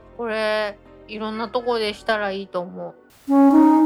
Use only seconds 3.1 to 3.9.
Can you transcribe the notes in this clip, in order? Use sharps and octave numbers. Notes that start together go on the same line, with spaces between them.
C#4
D#4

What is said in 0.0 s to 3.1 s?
これいろんなとこでしたらいいと思う。